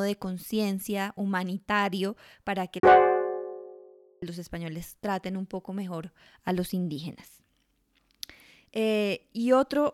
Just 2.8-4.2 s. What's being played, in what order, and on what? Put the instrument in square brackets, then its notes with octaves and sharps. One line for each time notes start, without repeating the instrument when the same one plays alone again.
[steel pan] F#4 G#4 C5 D5 F#5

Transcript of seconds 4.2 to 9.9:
los españoles traten un poco mejor a los indígenas. Eh, y otro,